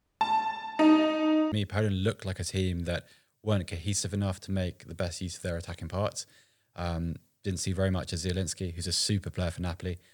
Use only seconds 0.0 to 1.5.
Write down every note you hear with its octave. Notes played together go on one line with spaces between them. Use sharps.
A5
D#4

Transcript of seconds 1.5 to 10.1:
me, Poland looked like a team that weren't cohesive enough to make the best use of their attacking parts. Um, didn't see very much of Zielinski, who's a super player for Napoli.